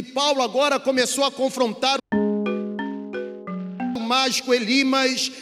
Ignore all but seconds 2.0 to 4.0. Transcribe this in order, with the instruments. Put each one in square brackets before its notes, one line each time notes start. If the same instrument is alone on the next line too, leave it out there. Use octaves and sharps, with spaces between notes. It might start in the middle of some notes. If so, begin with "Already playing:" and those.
[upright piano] G#3 [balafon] C#4
[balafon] F#4 B4
C#4
F#4 B4
F#3
B3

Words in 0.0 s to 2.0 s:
Paulo agora começou a confrontar